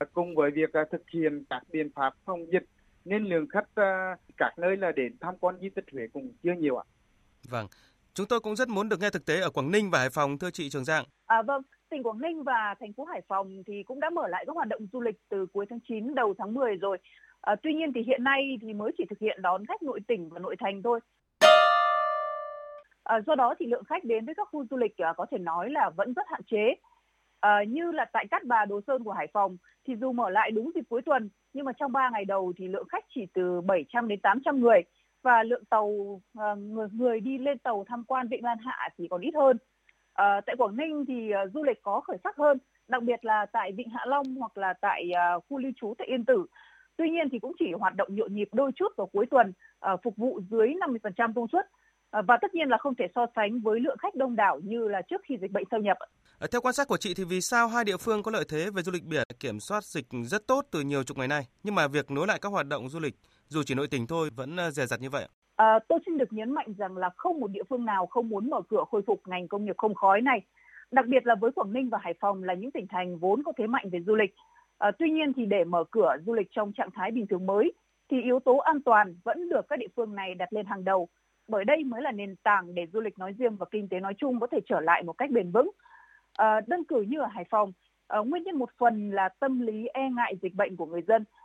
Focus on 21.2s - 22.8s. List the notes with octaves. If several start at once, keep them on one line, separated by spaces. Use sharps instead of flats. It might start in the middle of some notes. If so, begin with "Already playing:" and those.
D5 D#5 F5 D#6